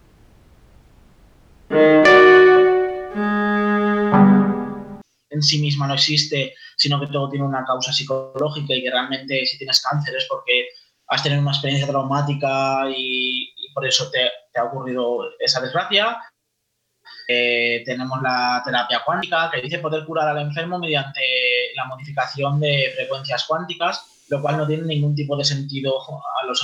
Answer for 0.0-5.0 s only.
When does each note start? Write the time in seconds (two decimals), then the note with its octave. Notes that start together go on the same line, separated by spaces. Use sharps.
1.71 D#3
2.05 F#4 D5
3.13 G#3
4.12 D3 G3 B3